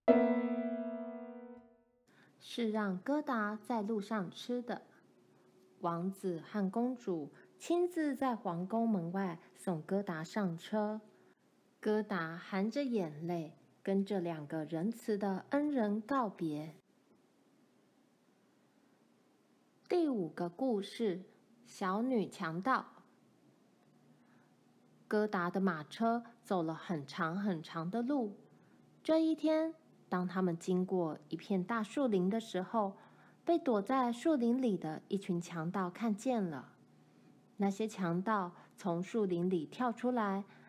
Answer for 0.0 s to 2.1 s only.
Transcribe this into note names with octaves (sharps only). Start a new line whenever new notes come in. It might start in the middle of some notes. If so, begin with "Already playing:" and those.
A#3 B3 E5